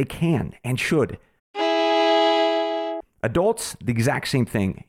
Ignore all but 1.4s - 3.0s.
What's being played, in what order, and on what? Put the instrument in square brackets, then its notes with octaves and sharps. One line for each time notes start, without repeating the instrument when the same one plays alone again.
[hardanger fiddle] E4 G#4